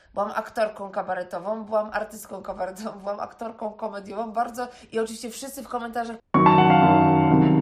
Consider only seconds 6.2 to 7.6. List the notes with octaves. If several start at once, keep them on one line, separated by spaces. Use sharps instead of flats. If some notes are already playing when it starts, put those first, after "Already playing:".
F#2 D#3 F#3 C#6
A5
F#5
F5
F#2 D#3 F#3
C2 C3 D#3 F#3